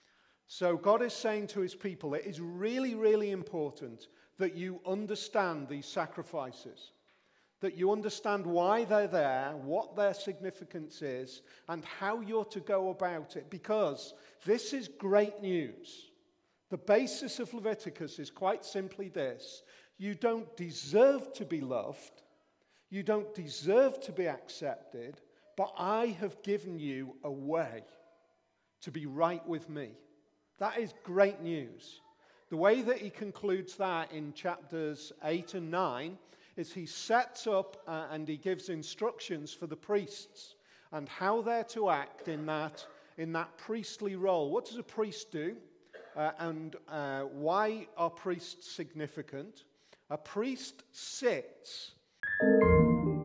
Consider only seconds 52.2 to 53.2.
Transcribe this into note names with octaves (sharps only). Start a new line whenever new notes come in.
G#6 A6
G#3 C4 A4 A#4 D#5
G#1 E2 F3 A#4 C6 C7
D#3 E3 A#3
D4 G4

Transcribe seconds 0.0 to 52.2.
So, God is saying to his people, it is really, really important that you understand these sacrifices that you understand why they're there, what their significance is, and how you're to go about it, because this is great news. The basis of Leviticus is quite simply this you don't deserve to be loved, you don't deserve to be accepted, but I have given you a way to be right with me. That is great news. The way that he concludes that in chapters 8 and 9 is he sets up uh, and he gives instructions for the priests and how they're to act in that, in that priestly role. What does a priest do? Uh, and uh, why are priests significant? A priest sits